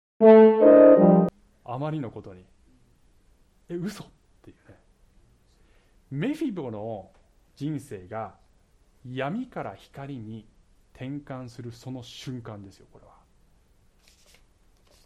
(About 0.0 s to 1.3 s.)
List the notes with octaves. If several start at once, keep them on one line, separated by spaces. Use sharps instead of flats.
A3
D4 E4 A#4 C5 D#5
F3 G3